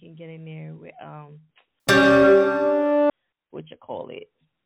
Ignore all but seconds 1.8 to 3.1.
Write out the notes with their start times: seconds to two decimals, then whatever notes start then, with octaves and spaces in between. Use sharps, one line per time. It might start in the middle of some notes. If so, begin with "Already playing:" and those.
1.89 G3 C#4
2.43 D4